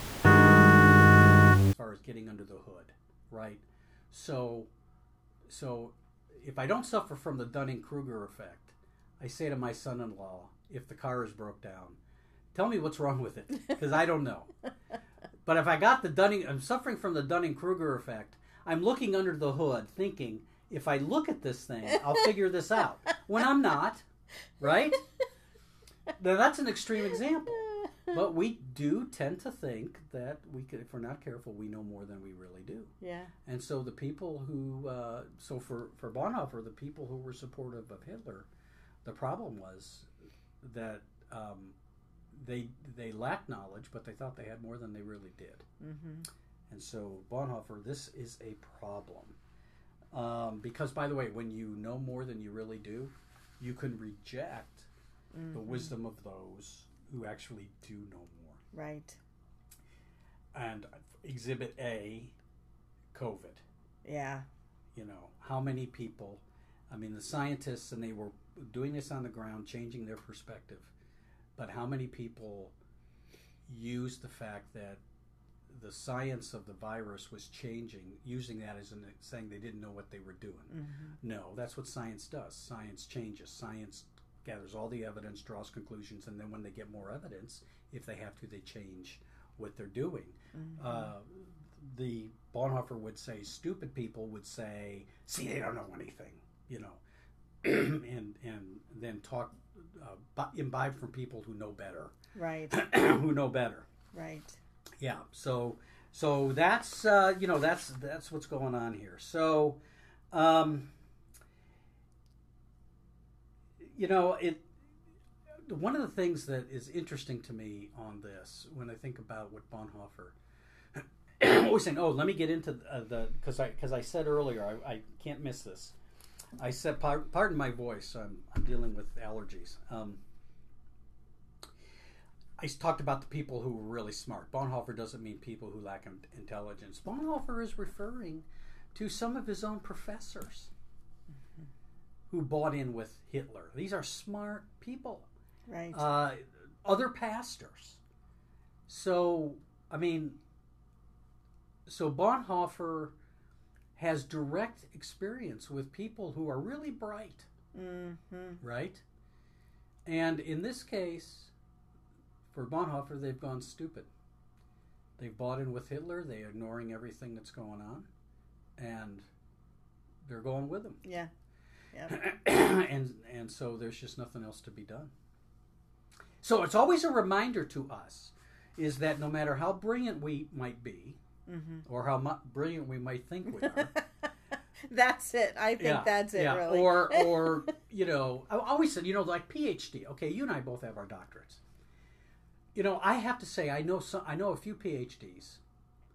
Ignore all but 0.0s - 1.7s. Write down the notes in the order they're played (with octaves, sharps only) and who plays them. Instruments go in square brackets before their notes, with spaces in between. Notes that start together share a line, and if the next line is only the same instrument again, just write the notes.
[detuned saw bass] G2 [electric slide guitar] D#3 G#3 [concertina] F#4